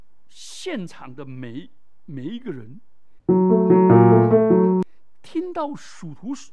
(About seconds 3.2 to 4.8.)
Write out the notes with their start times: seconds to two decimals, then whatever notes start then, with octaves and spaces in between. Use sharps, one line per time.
3.29 F#3
3.50 A3
3.70 F#3
3.89 A#2
4.11 A3
4.31 A3
4.50 F#3